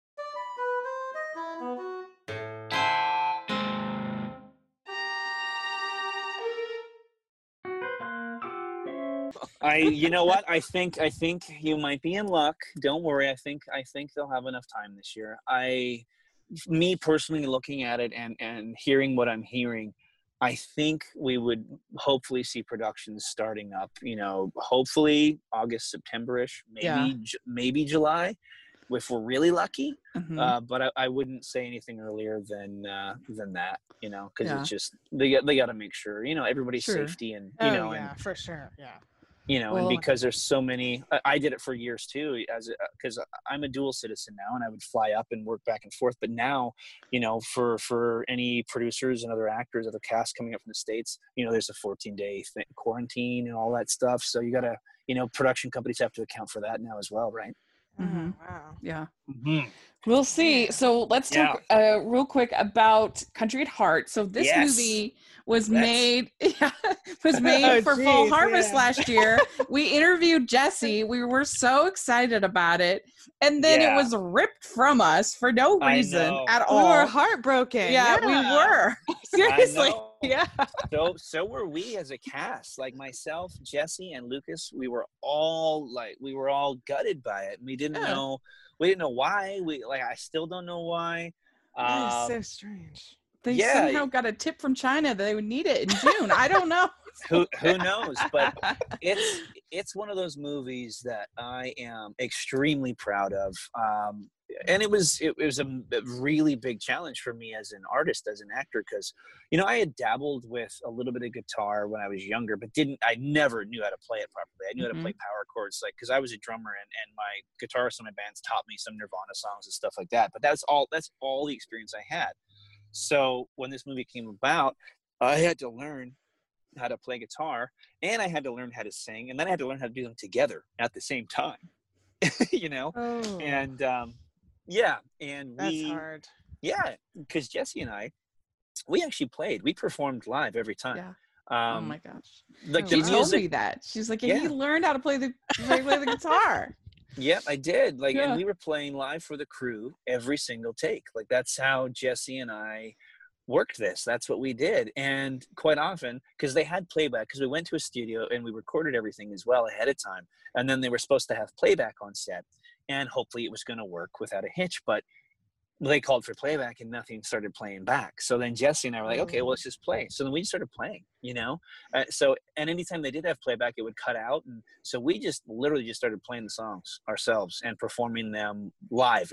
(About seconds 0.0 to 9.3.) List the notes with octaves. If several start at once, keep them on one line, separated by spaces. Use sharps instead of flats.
D5
B5
B4
C5
D#5
E4
B3
F#4
A2
E4 C5 F#5 G#5 A5
D#2 G#3 C4
G4 A#5
A4 A#4
F#4
B4 C5
A#3 F5 C6 F#6
F4 G4 F#5 D6 E6
C#4 C5 C#5 E5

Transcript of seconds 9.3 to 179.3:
I, you know what? I think I think you might be in luck. Don't worry. I think I think they'll have enough time this year. I, me personally, looking at it and and hearing what I'm hearing, I think we would hopefully see productions starting up. You know, hopefully August, September-ish, maybe Yeah. J- maybe July, if we're really lucky. Mhm. Uh, but I, I wouldn't say anything earlier than uh, than that. You know, because Yeah. it's just they got they got to make sure you know everybody's Sure. safety and you oh know yeah, and for sure. Yeah. You know and because there's so many I, did it for years too as uh, because i'm a dual citizen now and i would fly up and work back and forth but now you know for for any producers and other actors other cast coming up from the states you know there's a 14 day th- quarantine and all that stuff so you gotta you know production companies have to account for that now as well right Mhm. Oh, wow. yeah. mm-hmm. We'll see. So let's talk uh, real quick about Country at Heart. So this Yes. movie was Let's- made yeah, was made Oh, for Fall geez, Harvest yeah. last year. we interviewed Jessy. We were so excited about it, and then Yeah. it was ripped from us for no reason know. at We all. were heartbroken. yeah, we were seriously. Yeah. so so were we as a cast like myself jessy and lucas we were all like we were all gutted by it we didn't Yeah. know we didn't know why we like i still don't know why That is Um, so strange. They Yeah. somehow got a tip from China that they would need it in June. I don't know. who who knows but it's it's one of those movies that i am extremely proud of um and it was it, was a, really big challenge for me as an artist as an actor because you know i had dabbled with a little bit of guitar when i was younger but didn't i never knew how to play it properly. I knew how to play power chords like because i was a drummer and, and my guitarist in my bands taught me some nirvana songs and stuff like that but that's all that's all the experience i had. So when this movie came about i had to learn how to play guitar and I had to learn how to sing and then I had to learn how to do them together at the same time. you know? Oh, And um yeah, and that's we hard. yeah, because Jessy and I we actually played. We performed live every time. Yeah. Um oh my gosh. like Oh, She told me that. She's like, yeah, Yeah. he learned how to play the play, play the guitar. Yep, I did. Like, Yeah. and we were playing live for the crew every single take. Like, that's how Jessy and I worked this. That's what we did. And quite often, because they had playback, because we went to a studio and we recorded everything as well ahead of time. And then they were supposed to have playback on set. And hopefully it was going to work without a hitch. But they called for playback and nothing started playing back. So then Jessy and I were like, okay, well, let's just play. So then we just started playing, you know? Uh, so, and anytime they did have playback, it would cut out. And so we just literally just started playing the songs ourselves and performing them live